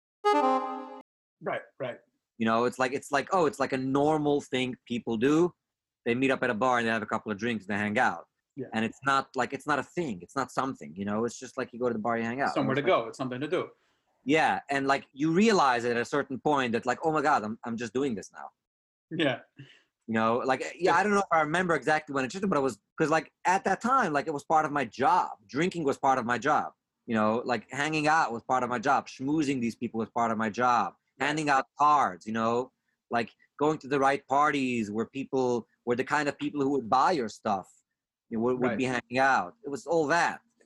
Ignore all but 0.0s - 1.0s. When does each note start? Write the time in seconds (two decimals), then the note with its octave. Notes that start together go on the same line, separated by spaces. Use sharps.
0.25 G#4
0.33 D4
0.42 C4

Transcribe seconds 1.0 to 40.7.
Right, right. You know, it's like it's like oh, it's like a normal thing people do. They meet up at a bar and they have a couple of drinks and they hang out. Yeah. And it's not like it's not a thing. It's not something. You know, it's just like you go to the bar, you hang out. Somewhere to like- go. It's something to do. Yeah, and like you realize at a certain point that like oh my god, I'm I'm just doing this now. Yeah. You know, like eh, yeah, I don't know if I remember exactly when it shifted, but it was because like at that time, like it was part of my job. Drinking was part of my job. You know, like hanging out was part of my job. Schmoozing these people was part of my job. Handing out cards, you know, like going to the right parties where people were the kind of people who would buy your stuff. You know, would, would Right. be hanging out. It was all that.